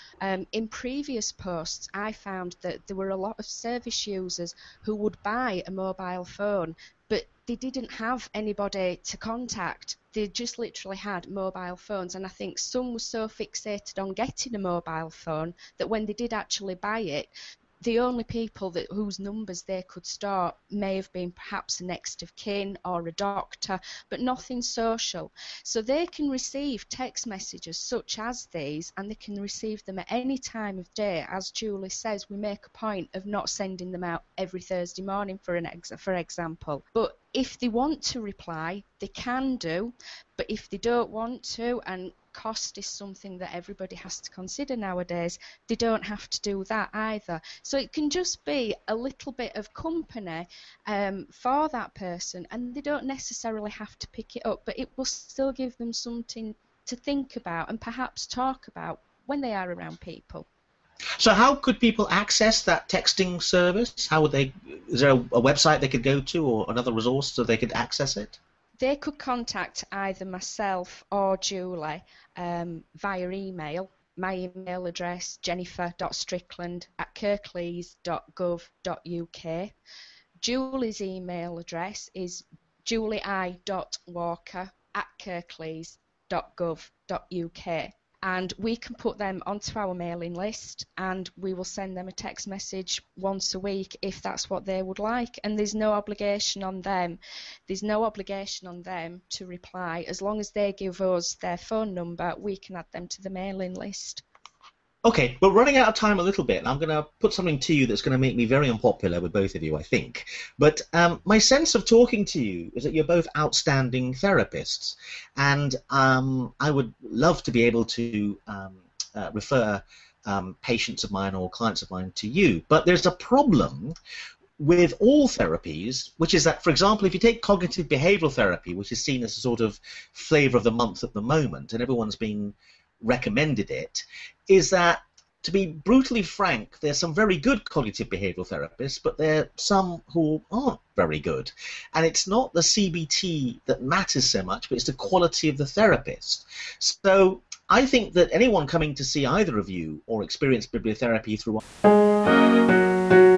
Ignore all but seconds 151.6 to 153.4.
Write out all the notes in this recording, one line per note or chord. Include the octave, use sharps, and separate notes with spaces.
G#3 G#4
F#3 A#3 C#4 F#4 A#4 D#5
F#3 F#4
F#3 F#4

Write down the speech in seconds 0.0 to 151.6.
Um, in previous posts, I found that there were a lot of service users who would buy a mobile phone, they didn't have anybody to contact. They just literally had mobile phones, and I think some were so fixated on getting a mobile phone that when they did actually buy it, the only people that whose numbers they could start may have been perhaps a next of kin or a doctor, but nothing social. So they can receive text messages such as these, and they can receive them at any time of day. As Julie says, we make a point of not sending them out every Thursday morning, for an ex- for example. But if they want to reply, they can do. But if they don't want to, and cost is something that everybody has to consider nowadays, they don't have to do that either. So it can just be a little bit of company um, for that person, and they don't necessarily have to pick it up, but it will still give them something to think about and perhaps talk about when they are around people. So how could people access that texting service? How would they? Is there a, a, website they could go to or another resource so they could access it? They could contact either myself or Julie um, via email. My email address, jennifer.strickland at kirklees.gov.uk. Julie's email address is julie.walker at kirklees.gov.uk and we can put them onto our mailing list and we will send them a text message once a week if that's what they would like. And there's no obligation on them there's no obligation on them to reply. As long as they give us their phone number we can add them to the mailing list Okay, we're running out of time a little bit, and I'm going to put something to you that's going to make me very unpopular with both of you, I think. But um, my sense of talking to you is that you're both outstanding therapists, and um, I would love to be able to um, uh, refer um, patients of mine or clients of mine to you. But there's a problem with all therapies, which is that, for example, if you take cognitive behavioral therapy, which is seen as a sort of flavor of the month at the moment, and everyone's been recommended it, is that to be brutally frank, there's some very good cognitive behavioral therapists, but there are some who aren't very good. And it's not the CBT that matters so much, but it's the quality of the therapist. So I think that anyone coming to see either of you or experience bibliotherapy through